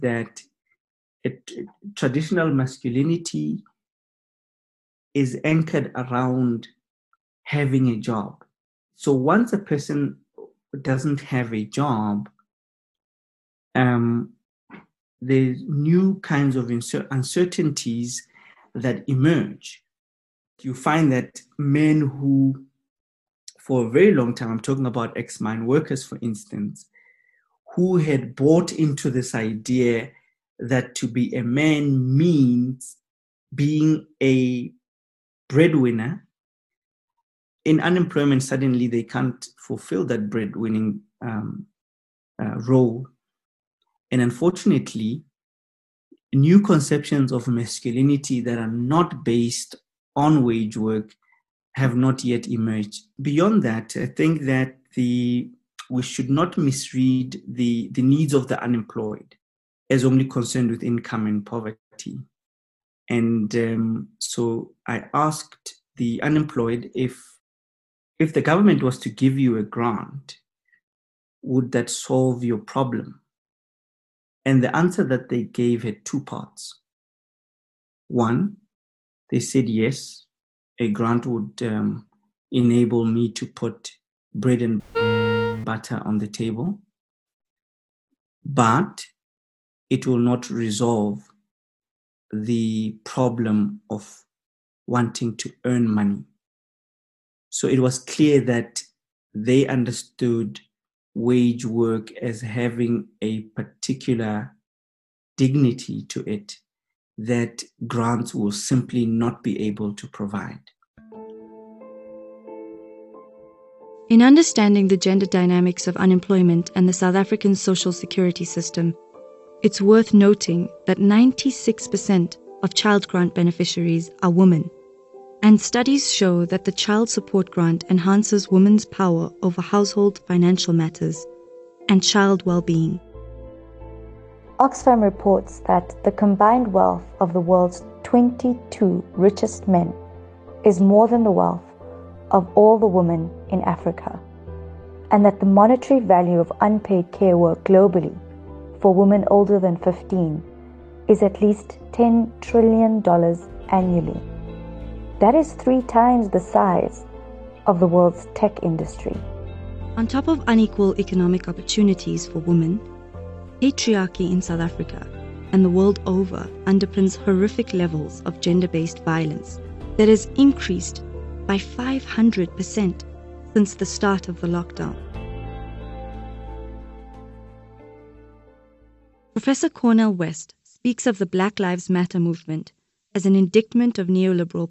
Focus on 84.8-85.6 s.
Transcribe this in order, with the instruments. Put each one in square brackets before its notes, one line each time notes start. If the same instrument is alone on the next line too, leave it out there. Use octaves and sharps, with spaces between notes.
[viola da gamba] A2 [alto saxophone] A#4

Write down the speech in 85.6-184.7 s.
butter on the table, but it will not resolve the problem of wanting to earn money. So it was clear that they understood wage work as having a particular dignity to it that grants will simply not be able to provide. In understanding the gender dynamics of unemployment and the South African social security system, it's worth noting that 96% of child grant beneficiaries are women. And studies show that the child support grant enhances women's power over household financial matters and child well being. Oxfam reports that the combined wealth of the world's 22 richest men is more than the wealth of all the women in Africa, and that the monetary value of unpaid care work globally for women older than 15 is at least $10 trillion annually. That is three times the size of the world's tech industry. On top of unequal economic opportunities for women, patriarchy in South Africa and the world over underpins horrific levels of gender based violence that has increased by 500% since the start of the lockdown. Professor Cornel West speaks of the Black Lives Matter movement as an indictment of neoliberal